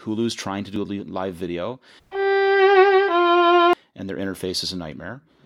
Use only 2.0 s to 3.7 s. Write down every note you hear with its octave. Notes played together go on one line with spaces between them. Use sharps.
G4
F4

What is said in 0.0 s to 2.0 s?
Hulu's trying to do a live video,